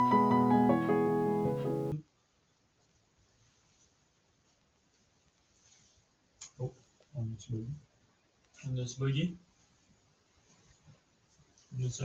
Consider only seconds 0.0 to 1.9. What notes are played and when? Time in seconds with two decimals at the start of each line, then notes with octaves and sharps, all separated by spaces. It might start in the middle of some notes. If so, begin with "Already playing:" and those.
Already playing: B2 B5
0.11 G#3 B3 B5
0.31 B2 B5
0.50 G#3 B3 G#5
0.69 E3 C#5
0.89 G#3 B3 G#4
1.07 E3
1.26 G#3 B3
1.45 C#3 B4
1.65 E3 C#4 G#4